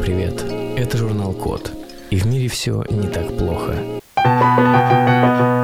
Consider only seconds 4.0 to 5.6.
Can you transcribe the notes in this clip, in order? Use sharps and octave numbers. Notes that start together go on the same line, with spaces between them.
G5
B2 A5
B3 B5
B3
A5
B2 G5
B2 G5
B2 F#5
B3 D#5
B2